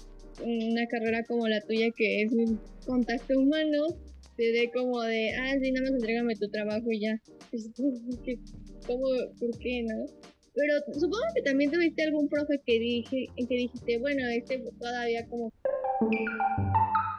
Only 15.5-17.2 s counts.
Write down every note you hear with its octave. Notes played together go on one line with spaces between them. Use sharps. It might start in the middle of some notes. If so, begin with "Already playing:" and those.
C5
G5
A3
D7
F6
G5
G2
A5
D#6